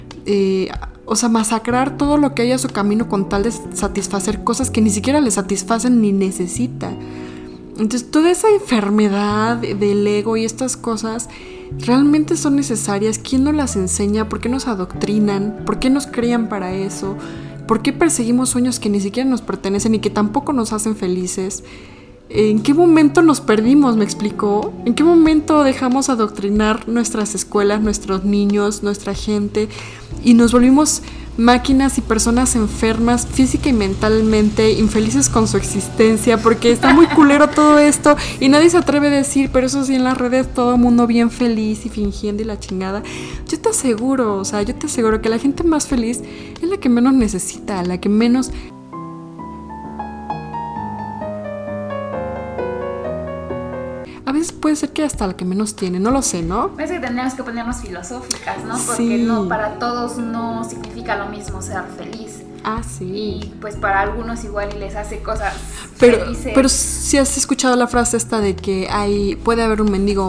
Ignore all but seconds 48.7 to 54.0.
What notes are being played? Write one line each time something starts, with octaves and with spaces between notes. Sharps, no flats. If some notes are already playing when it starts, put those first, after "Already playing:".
Already playing: C3 G3 B5
E3 C6
D2 B5
A5
D2
G#5
D#3 G#5
A#5
G#2 A5
A5
G#2 D#5
D5
G#2 D5
C#5
D#2 C5
C5
F#3 B4
C#5
E2 D#5
C#5
B2 C#5
C5